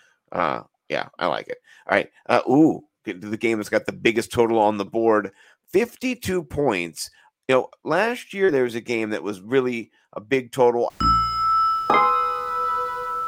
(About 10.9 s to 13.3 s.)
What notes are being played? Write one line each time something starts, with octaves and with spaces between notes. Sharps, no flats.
A#1 E6
B4 G#5 C6 D#6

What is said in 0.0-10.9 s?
uh, yeah, I like it. All right. Uh, ooh, the game that's got the biggest total on the board 52 points. You know, last year there was a game that was really a big total.